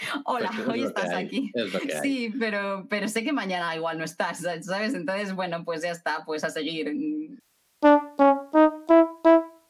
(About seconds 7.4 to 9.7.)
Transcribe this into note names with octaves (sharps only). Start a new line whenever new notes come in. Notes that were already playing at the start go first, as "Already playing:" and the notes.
D4
C#4
D#4
E4
E4